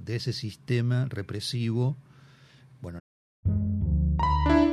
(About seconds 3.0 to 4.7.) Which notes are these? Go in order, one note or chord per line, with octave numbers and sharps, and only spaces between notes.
F#2 E3 G#3
D2 F3
D2 A#5 B5
D4 E4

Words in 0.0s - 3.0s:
de ese sistema represivo, bueno,